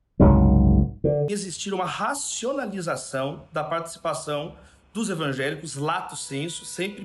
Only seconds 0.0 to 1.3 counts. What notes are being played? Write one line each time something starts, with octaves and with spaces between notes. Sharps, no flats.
F#1 C2 G#2 F#3
D3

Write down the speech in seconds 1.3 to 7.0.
a existir uma racionalização da participação dos evangélicos, lato senso, sempre